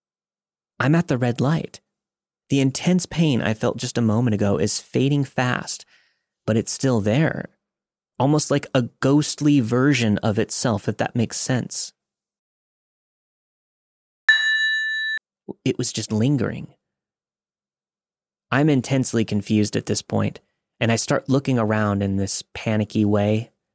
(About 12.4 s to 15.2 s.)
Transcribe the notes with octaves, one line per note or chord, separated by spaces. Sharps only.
A6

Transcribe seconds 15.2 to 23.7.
It was just lingering. I'm intensely confused at this point, and I start looking around in this panicky way.